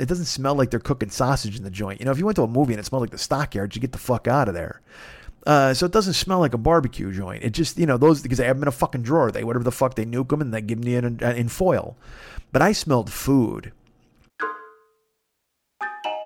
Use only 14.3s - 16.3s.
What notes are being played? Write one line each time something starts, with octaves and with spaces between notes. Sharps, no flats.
A4 C6 D#6 F6 F#6 G#6
G#5 D#6 G6 A6
D#5 F#5 G#5 A#5 E7 F#7